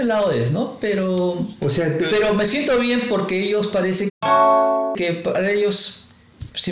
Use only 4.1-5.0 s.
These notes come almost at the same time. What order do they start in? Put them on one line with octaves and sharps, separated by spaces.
A3 C#4 F#4